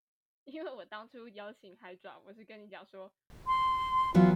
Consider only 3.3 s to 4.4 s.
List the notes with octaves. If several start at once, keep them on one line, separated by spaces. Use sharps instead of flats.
C6
E3 F#3 B3 F4